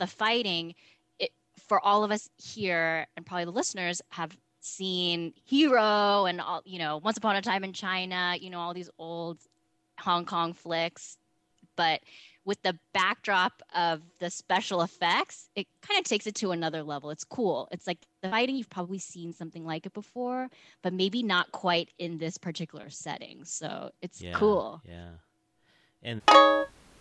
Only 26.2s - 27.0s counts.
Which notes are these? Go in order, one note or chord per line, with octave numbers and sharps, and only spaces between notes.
D#4 G#4 C#5